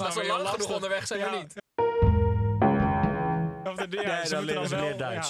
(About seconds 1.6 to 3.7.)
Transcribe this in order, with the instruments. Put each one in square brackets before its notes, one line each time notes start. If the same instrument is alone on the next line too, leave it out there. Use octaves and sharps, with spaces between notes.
[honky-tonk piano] A#4
[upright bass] E2 G#2
[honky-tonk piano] C#2
[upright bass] F2 D#3
E3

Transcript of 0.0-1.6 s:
Maar zo weer lang genoeg onderweg zijn we Ja, niet.